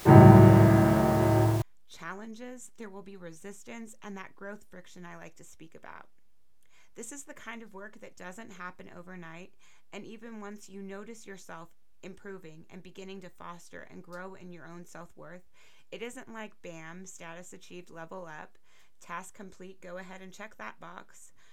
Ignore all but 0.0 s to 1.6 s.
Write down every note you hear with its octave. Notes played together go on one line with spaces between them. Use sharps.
G#1 C#2 F#2 A2 G3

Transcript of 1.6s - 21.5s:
challenges, there will be resistance, and that growth friction I like to speak about. This is the kind of work that doesn't happen overnight, and even once you notice yourself improving and beginning to foster and grow in your own self worth. It isn't like bam, status achieved, level up, task complete, go ahead and check that box.